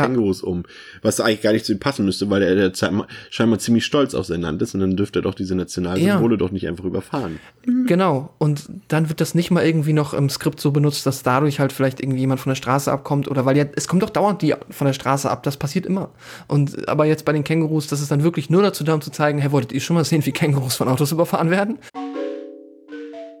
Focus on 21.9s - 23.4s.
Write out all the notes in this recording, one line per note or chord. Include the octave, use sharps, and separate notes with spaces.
C#4 A#4 F#5 C#6
D#4 E4 G#4 A4 B4 C#5
D4 A#4
E5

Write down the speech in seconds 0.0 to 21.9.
Kängurus um. Was eigentlich gar nicht zu ihm passen müsste, weil er, scheinbar ziemlich stolz auf sein Land ist und dann dürfte er doch diese Nationalsymbole Ja. doch nicht einfach überfahren. Genau. Und dann wird das nicht mal irgendwie noch im Skript so benutzt, dass dadurch halt vielleicht irgendwie jemand von der Straße abkommt oder weil ja, es kommt doch dauernd die von der Straße ab, das passiert immer. Und aber jetzt bei den Kängurus, das ist dann wirklich nur dazu da, um zu zeigen, hey, wolltet ihr schon mal sehen, wie Kängurus von Autos überfahren werden?